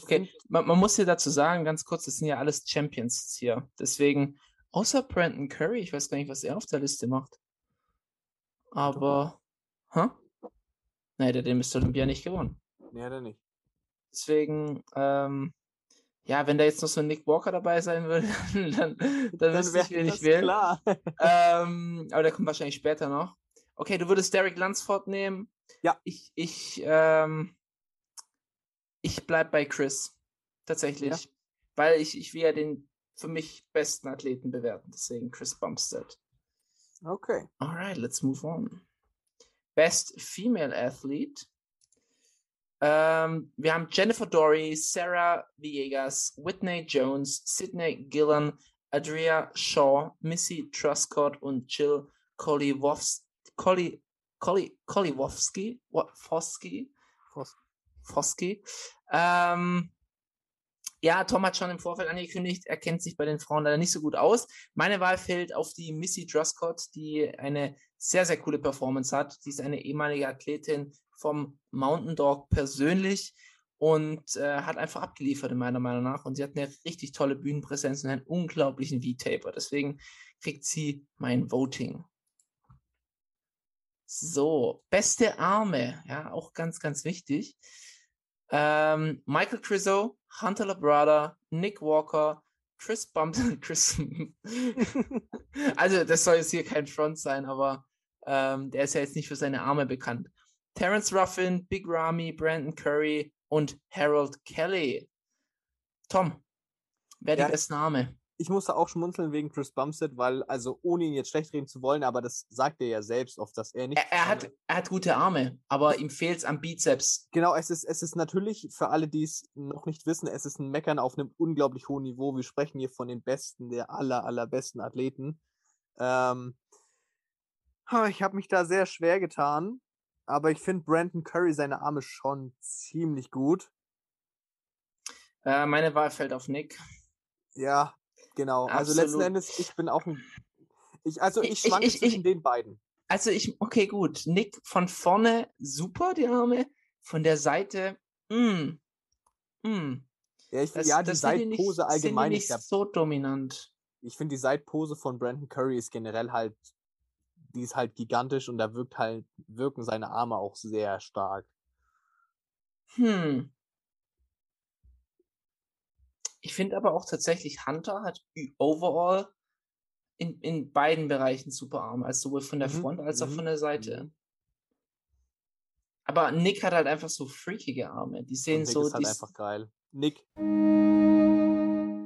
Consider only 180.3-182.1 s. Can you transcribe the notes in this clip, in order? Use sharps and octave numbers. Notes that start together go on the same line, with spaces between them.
G#3 D#4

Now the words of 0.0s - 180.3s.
okay. man, man muss ja dazu sagen, ganz kurz, das sind ja alles Champions hier. Deswegen, außer Brandon Curry, ich weiß gar nicht, was er auf der Liste macht. Aber, hä? Nee, der hat den Mr. Olympia nicht gewonnen. Nee, hat er nicht. Deswegen, ähm, ja, wenn da jetzt noch so ein Nick Walker dabei sein würde, dann, dann, dann wüsste ich, wen ich will. Klar. ähm, aber der kommt wahrscheinlich später noch. Okay, du würdest Derek Lunsford nehmen. Ja. Ich, ich, ähm, ich bleib bei Chris. Tatsächlich. Ja. Weil ich, ich will ja den für mich besten Athleten bewerten. Deswegen Chris Bumstead. Okay. Alright, let's move on. Best Female Athlete. Ähm, wir haben Jennifer Dory, Sarah Villegas, Whitney Jones, Sydney Gillan, Adria Shaw, Missy Truscott und Jill Koliwowski. Koli, Koli, Koliwowski? What? Foski. Ähm, ja, Tom hat schon im Vorfeld angekündigt, er kennt sich bei den Frauen leider nicht so gut aus. Meine Wahl fällt auf die Missy Druscott, die eine sehr, sehr coole Performance hat. Sie ist eine ehemalige Athletin vom Mountain Dog persönlich und äh, hat einfach abgeliefert in meiner Meinung nach. Und sie hat eine richtig tolle Bühnenpräsenz und einen unglaublichen V-Taper. Deswegen kriegt sie mein Voting. So, beste Arme, ja, auch ganz, ganz wichtig. Ähm, Michael Crizzo, Hunter Labrada, Nick Walker, Chris Bump, Chris. also, das soll jetzt hier kein Front sein, aber ähm, der ist ja jetzt nicht für seine Arme bekannt. Terence Ruffin, Big Ramy, Brandon Curry und Harold Kelly. Tom, wer Ja. die beste Name? Ich musste auch schmunzeln wegen Chris Bumstead, weil, also ohne ihn jetzt schlecht reden zu wollen, aber das sagt er ja selbst oft, dass er nicht. Er, er, hat, er hat gute Arme, aber ihm fehlt's am Bizeps. Genau, es ist, es ist natürlich, für alle, die es noch nicht wissen, es ist ein Meckern auf einem unglaublich hohen Niveau. Wir sprechen hier von den besten, der aller, allerbesten Athleten. Ähm, ich habe mich da sehr schwer getan, aber ich finde Brandon Curry seine Arme schon ziemlich gut. Äh, meine Wahl fällt auf Nick. Ja, genau. Also Absolut. letzten Endes, ich bin auch ein, ich, also ich Ich- schwanke ich- ich- zwischen den beiden. Also ich, okay, gut. Nick von vorne super, die Arme. Von der Seite, mm, mm. Ja, ich, Das, ja, die Seitpose allgemein nicht ist ja so dominant. ich finde die Seitpose von Brandon Curry ist generell halt, die ist halt gigantisch und da wirkt halt, wirken seine Arme auch sehr stark. Hm. Ich finde aber auch tatsächlich Hunter hat overall in, in beiden Bereichen super Arme, also sowohl von der Mhm, Front als auch mhm, von der Seite. mhm. Aber Nick hat halt einfach so freakige Arme. Die sehen so, ist halt einfach geil. Nick,